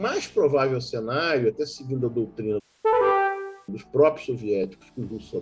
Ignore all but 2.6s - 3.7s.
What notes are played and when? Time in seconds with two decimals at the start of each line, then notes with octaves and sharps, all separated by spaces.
2.85 A4
2.93 B4
3.01 G4